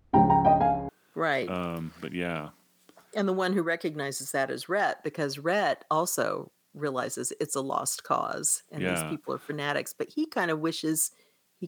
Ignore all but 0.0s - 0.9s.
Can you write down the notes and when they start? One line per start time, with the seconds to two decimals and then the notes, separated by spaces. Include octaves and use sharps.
0.13 C#2 C#3 F3 G5 A#5
0.30 G5 A#5
0.45 D#5 G5
0.60 F5 G#5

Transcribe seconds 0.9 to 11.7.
Right. Um, but yeah, and the one who recognizes that is Rhett because Rhett also realizes it's a lost cause and Yeah. these people are fanatics, but he kind of wishes he